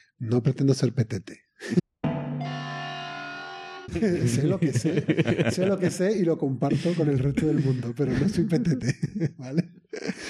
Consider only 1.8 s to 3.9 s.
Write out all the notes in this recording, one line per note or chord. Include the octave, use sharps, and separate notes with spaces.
D3 A3 B3
F#4 F5